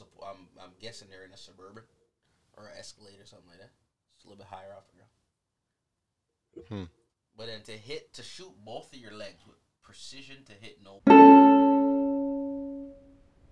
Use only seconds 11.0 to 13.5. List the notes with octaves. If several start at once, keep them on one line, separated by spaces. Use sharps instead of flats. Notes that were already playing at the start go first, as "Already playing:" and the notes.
C#4 A4